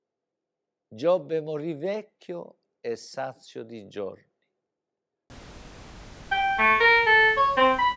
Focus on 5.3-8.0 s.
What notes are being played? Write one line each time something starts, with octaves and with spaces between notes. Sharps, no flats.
G5
A3
A#4
A4
C#5
C4
B5